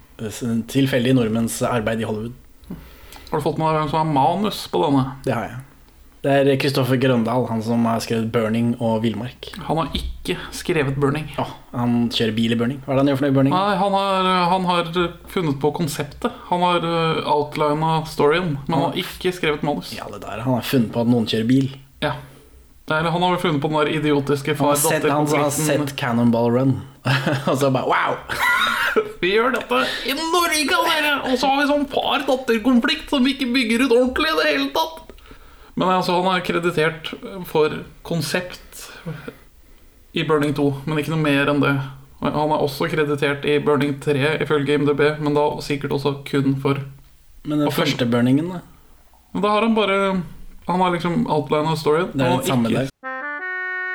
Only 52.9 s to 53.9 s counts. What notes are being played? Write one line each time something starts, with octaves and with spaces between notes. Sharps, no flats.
C4
D4
F#4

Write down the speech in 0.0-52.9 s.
Tilfeldige nordmenns arbeid i Hollywood. Har du fått med deg som har manus på denne? Det har jeg. Det er Kristoffer Grøndal, han som har skrevet 'Burning' og 'Villmark'. Han har ikke skrevet 'Burning'. Ja, han kjører bil i 'Burning'. Hva er det han gjør for noe i 'Burning'? Nei, han har, han har funnet på konseptet. Han har uh, outlina storyen, men han har ikke skrevet manus. Ja, det der. Han har funnet på at noen kjører bil. Ja. Eller han har vel funnet på den der idiotiske Han har sett, han har sett Cannonball Run, og så bare wow! Vi gjør dette i Norge, dere! Og så har vi sånn far-datter-konflikt som vi ikke bygger ut ordentlig i det hele tatt. Men altså, han er kreditert for konsept i Burning 2, men ikke noe mer enn det. Han er også kreditert i Burning 3 ifølge IMDb, men da sikkert også kun for Men den første burningen, da? Da har han bare Han har liksom outlina storyen og ikke der.